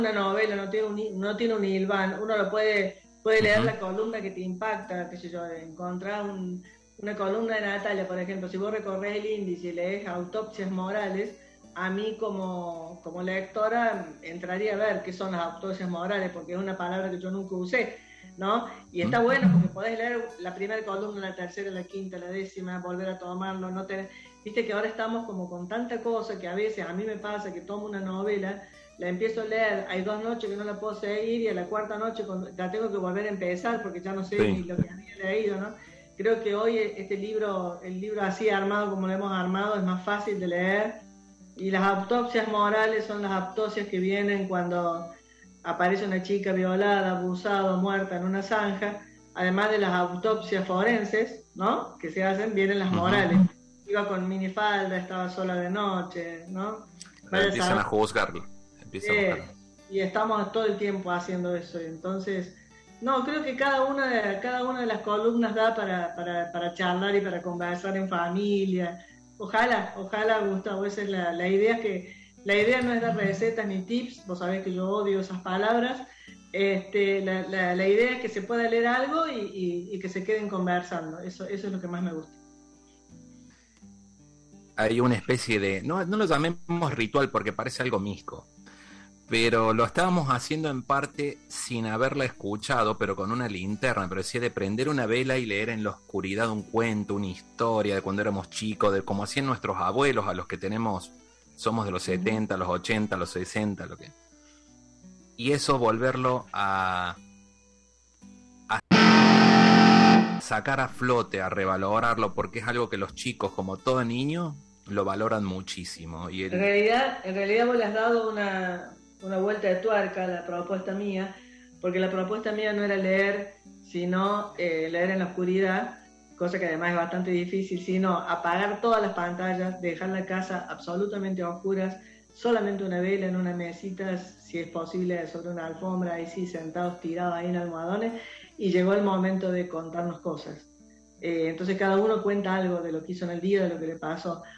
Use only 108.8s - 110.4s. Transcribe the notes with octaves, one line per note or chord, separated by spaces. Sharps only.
F3 A3